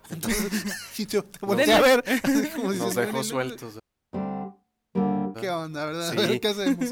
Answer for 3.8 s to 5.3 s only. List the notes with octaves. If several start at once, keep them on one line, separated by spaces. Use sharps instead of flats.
D2 D3 G3 C4
D#2 D3 G3 A#3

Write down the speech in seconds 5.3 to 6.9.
¿Qué onda, verdad? ¿qué hacemos?